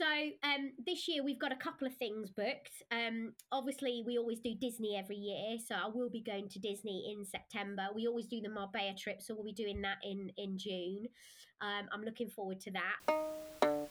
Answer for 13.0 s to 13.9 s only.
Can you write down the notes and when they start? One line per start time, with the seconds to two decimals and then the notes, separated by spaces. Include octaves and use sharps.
13.08 D#4
13.62 D3